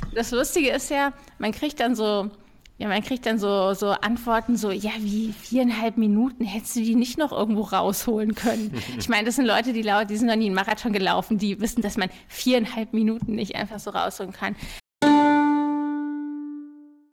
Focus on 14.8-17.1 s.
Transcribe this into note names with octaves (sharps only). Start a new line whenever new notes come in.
D4 D5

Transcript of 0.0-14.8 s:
Das Lustige ist ja, man kriegt dann so, ja, man kriegt dann so, so Antworten so, ja, wie viereinhalb Minuten hättest du die nicht noch irgendwo rausholen können? Ich meine, das sind Leute, die laut, die sind noch nie einen Marathon gelaufen, die wissen, dass man viereinhalb Minuten nicht einfach so rausholen kann.